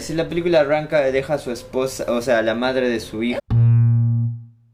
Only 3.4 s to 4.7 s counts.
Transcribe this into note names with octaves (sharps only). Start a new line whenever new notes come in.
A#2